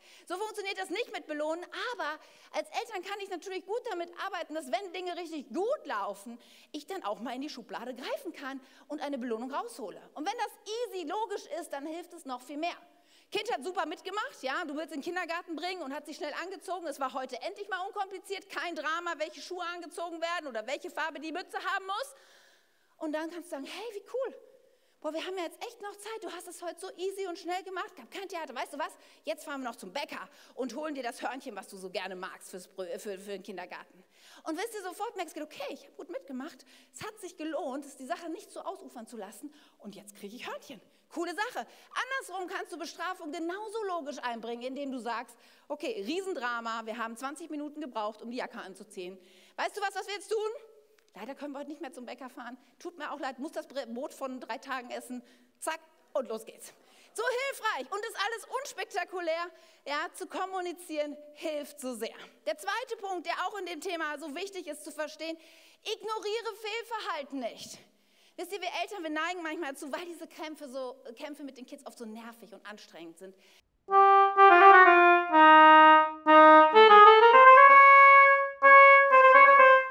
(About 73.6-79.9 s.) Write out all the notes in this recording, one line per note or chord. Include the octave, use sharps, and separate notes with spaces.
G4
G4
F4
G4
F#4
F4
D#4
D#4
A4
G#4
A4
A#4
C5
C5
C#5
C#5
C#5
C5
C5
C#5
C#5
C5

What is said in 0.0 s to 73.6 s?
So funktioniert das nicht mit Belohnen, aber als Eltern kann ich natürlich gut damit arbeiten, dass wenn Dinge richtig gut laufen, ich dann auch mal in die Schublade greifen kann und eine Belohnung raushole. Und wenn das easy logisch ist, dann hilft es noch viel mehr. Kind hat super mitgemacht, ja, du willst in den Kindergarten bringen und hat sich schnell angezogen. Es war heute endlich mal unkompliziert, kein Drama, welche Schuhe angezogen werden oder welche Farbe die Mütze haben muss. Und dann kannst du sagen, hey, wie cool, boah, wir haben ja jetzt echt noch Zeit, du hast es heute so easy und schnell gemacht, gab kein Theater, weißt du was, jetzt fahren wir noch zum Bäcker und holen dir das Hörnchen, was du so gerne magst fürs, für, für den Kindergarten. Und wirst du sofort merkst, okay, ich habe gut mitgemacht, es hat sich gelohnt, es die Sache nicht so ausufern zu lassen und jetzt kriege ich Hörnchen. Coole Sache. Andersrum kannst du Bestrafung genauso logisch einbringen, indem du sagst, okay, Riesendrama, wir haben 20 Minuten gebraucht, um die Jacke anzuziehen. Weißt du was, was wir jetzt tun? Leider können wir heute nicht mehr zum Bäcker fahren. Tut mir auch leid, muss das Brot von drei Tagen essen. Zack, und los geht's. So hilfreich und das alles unspektakulär, ja, zu kommunizieren, hilft so sehr. Der zweite Punkt, der auch in dem Thema so wichtig ist zu verstehen, ignoriere Fehlverhalten nicht. Wisst ihr, wir Eltern, wir neigen manchmal dazu, weil diese Kämpfe, so, Kämpfe mit den Kids oft so nervig und anstrengend sind,